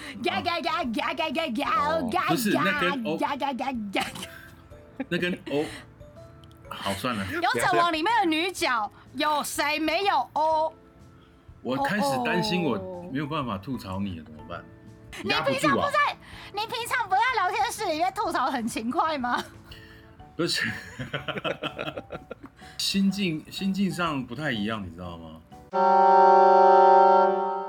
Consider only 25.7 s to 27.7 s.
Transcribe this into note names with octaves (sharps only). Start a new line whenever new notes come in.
F#3 G3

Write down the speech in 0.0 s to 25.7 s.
嘎嘎嘎嘎嘎嘎嘎！不是，那跟欧嘎嘎嘎嘎，那跟欧好算了。勇者王里面的女角有谁没有欧？我开始担心我没有办法吐槽你了，怎么办？你平常不在，你平常不在聊天室里面吐槽很勤快吗？不是，心境心境上不太一样，你知道吗？